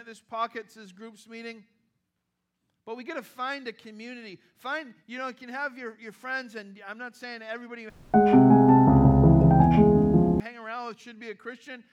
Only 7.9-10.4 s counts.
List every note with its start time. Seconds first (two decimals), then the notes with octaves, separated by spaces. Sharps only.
8.14 G#3 F#5
8.33 C3
8.50 G#3 G#5
8.68 C3 A5
8.87 C#2
9.05 C#2
9.23 E3
9.42 E3
9.51 G5
9.60 E2 G#5
9.77 G#3
9.95 C#3
10.14 F3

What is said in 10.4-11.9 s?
hang around with should be a Christian.